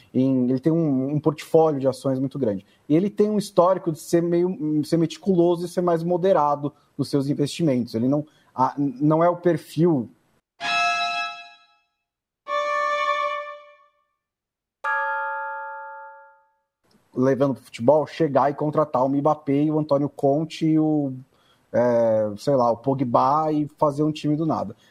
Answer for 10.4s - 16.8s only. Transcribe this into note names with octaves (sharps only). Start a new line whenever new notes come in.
F5 G#5 E6
D5 C#6
C#5 A5 D6 D#6 F6 G#6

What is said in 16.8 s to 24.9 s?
levando para o futebol chegar e contratar o Mbappé e o Antônio Conte e o é, sei lá, o Pogba e fazer um time do nada.